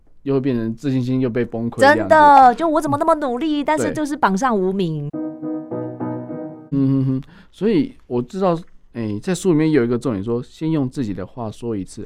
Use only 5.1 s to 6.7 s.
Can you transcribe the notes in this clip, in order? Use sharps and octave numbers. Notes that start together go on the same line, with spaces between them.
D#3 B3 D#4
D#3 B3 D#4
B2 F#3 B3 D#4
B2 F#3 B3 D#4
D#3 B3 D#4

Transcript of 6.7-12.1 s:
嗯哼哼，所以我知道。哎、欸，在书里面有一个重点说，先用自己的话说一次。